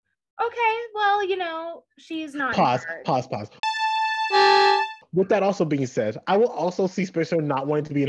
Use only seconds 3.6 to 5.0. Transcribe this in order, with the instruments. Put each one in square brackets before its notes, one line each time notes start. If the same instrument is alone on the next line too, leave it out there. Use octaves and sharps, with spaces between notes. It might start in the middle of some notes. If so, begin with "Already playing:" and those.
[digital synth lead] A5
[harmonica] G4 G#5